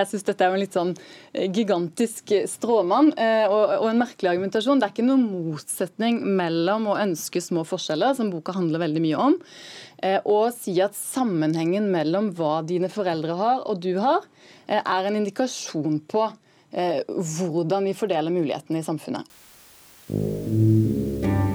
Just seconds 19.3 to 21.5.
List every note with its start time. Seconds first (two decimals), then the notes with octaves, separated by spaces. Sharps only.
20.09 G#1
20.46 A2
20.84 C#2
21.23 G2 G3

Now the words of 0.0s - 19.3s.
Jeg syns dette er en litt sånn eh, gigantisk stråmann eh, og en merkelig argumentasjon. Det er ikke noen motsetning mellom å ønske små forskjeller, som boka handler veldig mye om, og si at sammenhengen mellom hva dine foreldre har og du har, Eh, er en indikasjon på Eh, hvordan vi fordeler mulighetene i samfunnet.